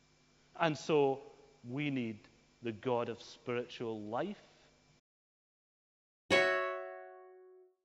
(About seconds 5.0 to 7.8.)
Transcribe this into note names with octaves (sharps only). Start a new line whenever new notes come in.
F#4 C#5 E5